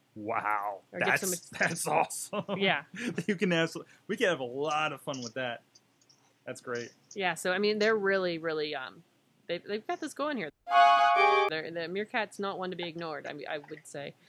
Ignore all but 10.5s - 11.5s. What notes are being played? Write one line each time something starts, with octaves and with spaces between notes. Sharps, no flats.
F5 G#5 C#6 D#6 F#6
G4 G#4 D#5 C#6 D6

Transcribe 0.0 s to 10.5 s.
Wow, Or that's some- that's awesome. yeah, you can have we can have a lot of fun with that. That's great. yeah. So I mean, they're really, really um, they they've got this going here.